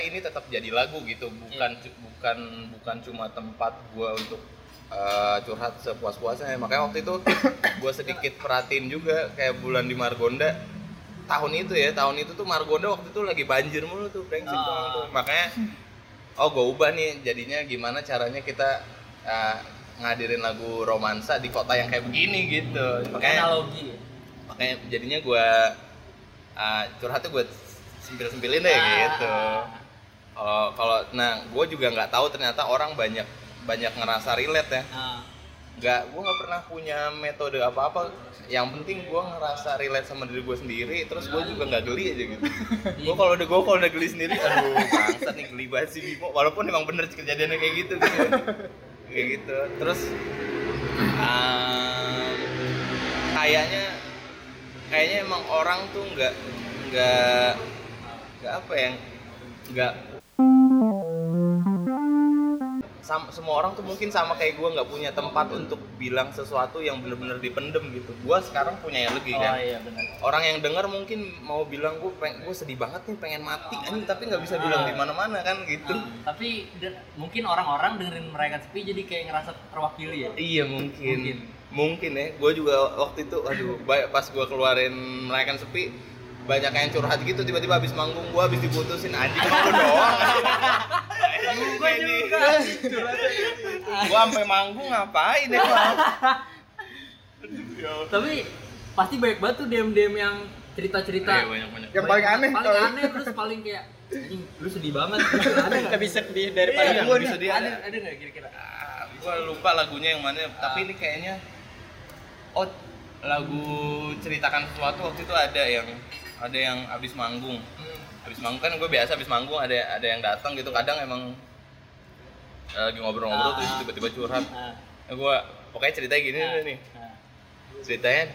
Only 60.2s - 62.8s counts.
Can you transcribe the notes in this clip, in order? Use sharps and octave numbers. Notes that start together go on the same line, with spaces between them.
C4
C4
A3
G3
E3
F3
G3
F3
C4
D4
C4